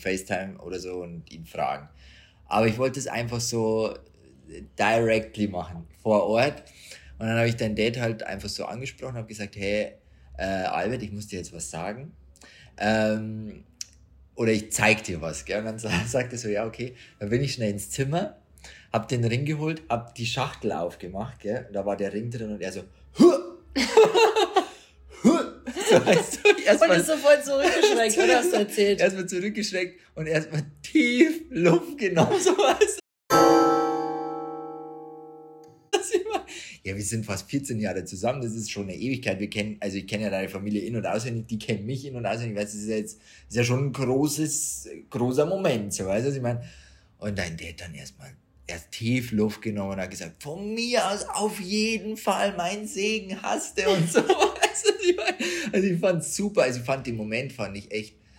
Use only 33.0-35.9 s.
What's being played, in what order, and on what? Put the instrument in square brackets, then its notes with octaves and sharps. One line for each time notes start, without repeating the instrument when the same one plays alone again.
[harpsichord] D#3 C#4 D4 E4 A4 C5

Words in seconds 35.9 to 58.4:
ich meine. Ja, wir sind fast 14 Jahre zusammen, das ist schon eine Ewigkeit. Wir kennen, also ich kenne ja deine Familie in- und auswendig, die kennen mich in- und auswendig, du, das ist ja jetzt, das ist ja schon ein großes, großer Moment, so weißt du, was ich meine. Und dein Dad dann erstmal erst tief Luft genommen und hat gesagt, von mir aus auf jeden Fall mein Segen hast du und so. also ich fand's super, also ich fand den Moment fand ich echt